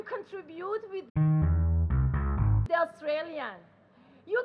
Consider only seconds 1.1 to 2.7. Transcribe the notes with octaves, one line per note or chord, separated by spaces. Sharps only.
D#3
E2
C2
C#2
G#1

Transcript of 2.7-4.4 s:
the Australian. You